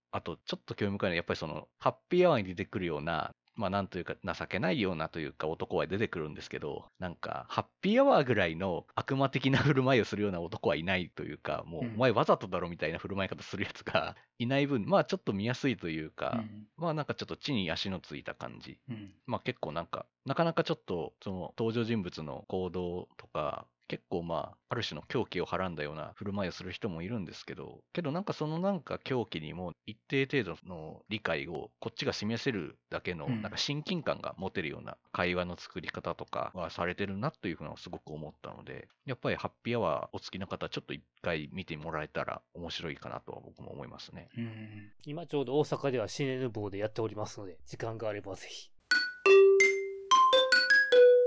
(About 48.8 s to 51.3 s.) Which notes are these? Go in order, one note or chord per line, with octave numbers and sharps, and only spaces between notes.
F#6
G4
C7
C6
C5
F#6
G#6
B4